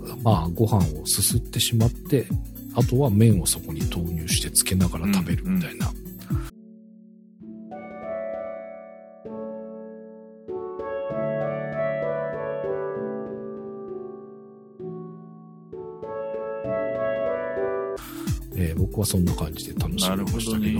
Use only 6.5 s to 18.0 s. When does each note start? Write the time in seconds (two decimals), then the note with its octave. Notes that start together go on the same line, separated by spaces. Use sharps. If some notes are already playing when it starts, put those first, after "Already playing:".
Already playing: F#3 A3
7.40 F#3 A3 E4
7.71 D5 F#5
7.91 D5
8.02 C#5 E5
8.33 D5 F#5
9.25 F#3 A3 D4 A4 C#5
10.48 F#4 A4
10.79 A4 C#5
11.10 D3 F#3 A3 E4 C#5 E5
11.41 D5 F#5
11.72 C#5 E5
12.02 B4 D5
12.33 A4 C#5
12.64 G4 B4
12.95 B2 A3 C#4 E4 G4
13.26 G4
13.57 G4
13.88 F#4
14.80 E3 A3 D4 F#4
15.73 F#4 A4
16.02 A4 C#5
16.34 A4 C#5
16.64 B2 G3 D4 C#5 E5
16.95 C#5 E5
17.16 E5
17.26 B4 D5
17.57 G4 B4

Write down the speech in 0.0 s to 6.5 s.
まあご飯をすすってしまって、あとは麺をそこに投入してつけながら食べるみたいな。